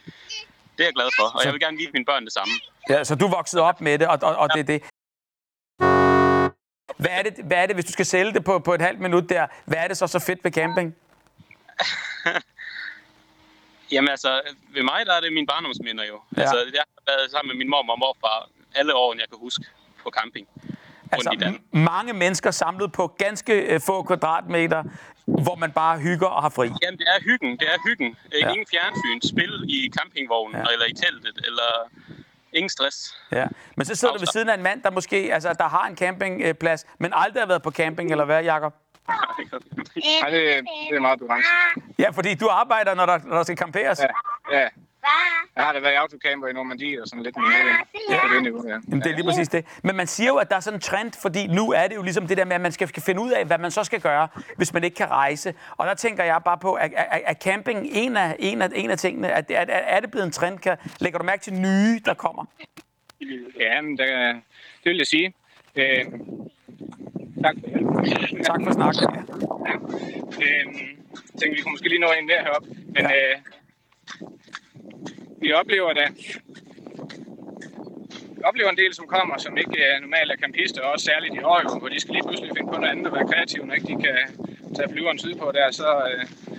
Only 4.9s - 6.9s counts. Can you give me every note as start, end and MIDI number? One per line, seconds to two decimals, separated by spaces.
5.81 6.46 42
5.81 6.46 49
5.81 6.46 66